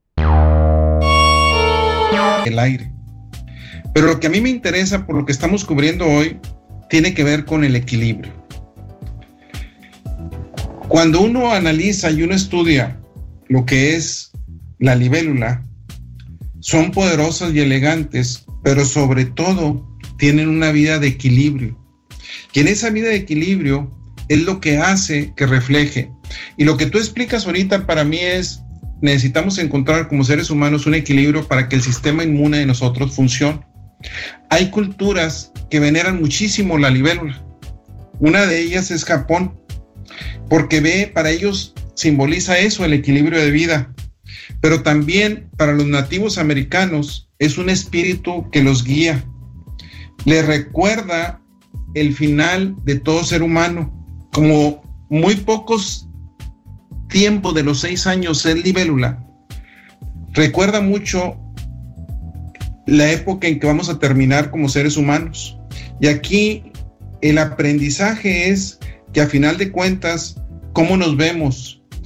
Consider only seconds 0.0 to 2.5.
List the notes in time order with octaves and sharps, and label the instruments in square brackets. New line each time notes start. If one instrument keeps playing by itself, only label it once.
[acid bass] D#2
[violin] C#6 F7
[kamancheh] A4 [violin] A#4
[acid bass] G#3 [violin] D5